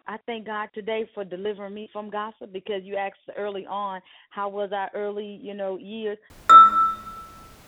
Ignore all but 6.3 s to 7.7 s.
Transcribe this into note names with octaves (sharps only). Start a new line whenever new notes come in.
E6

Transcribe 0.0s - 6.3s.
I thank God today for delivering me from gossip because you asked early on how was our early, you know, years.